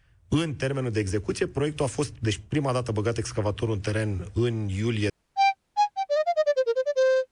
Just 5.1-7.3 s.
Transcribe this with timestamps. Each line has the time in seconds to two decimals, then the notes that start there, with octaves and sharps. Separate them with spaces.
5.37 G5
5.77 G#5
5.97 G5
6.10 D5
6.16 D#5
6.26 F5
6.36 D#5
6.46 D5
6.56 C5
6.66 A#4
6.76 C5
6.86 D5
6.96 C5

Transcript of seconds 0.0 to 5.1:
în termenul de execuție. Proiectul a fost, deci prima dată băgat excavatorul în teren în iulie